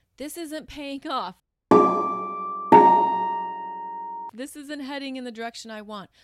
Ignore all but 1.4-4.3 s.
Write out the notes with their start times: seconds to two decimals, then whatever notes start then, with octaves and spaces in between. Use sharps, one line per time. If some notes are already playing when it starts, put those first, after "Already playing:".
1.71 D6
2.72 A#5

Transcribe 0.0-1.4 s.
this isn't paying off.